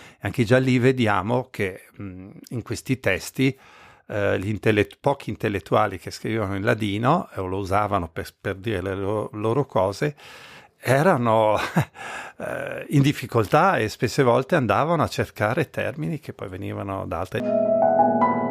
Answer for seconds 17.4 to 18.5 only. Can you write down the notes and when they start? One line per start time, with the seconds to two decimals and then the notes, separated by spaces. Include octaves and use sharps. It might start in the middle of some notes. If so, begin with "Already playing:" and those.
Already playing: A#2 G#3 B3 D#5
17.49 E5
17.65 E5
17.82 F#5
17.99 A#2 G#3 B3 G#5
18.21 B5